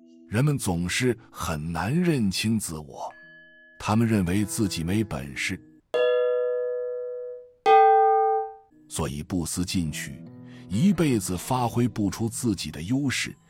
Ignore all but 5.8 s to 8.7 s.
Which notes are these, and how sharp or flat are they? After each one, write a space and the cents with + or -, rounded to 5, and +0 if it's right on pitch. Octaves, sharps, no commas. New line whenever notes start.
B4 +0 D#5 -10
A4 +0 G5 +0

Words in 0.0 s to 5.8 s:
人们总是很难认清自我，他们认为自己没本事。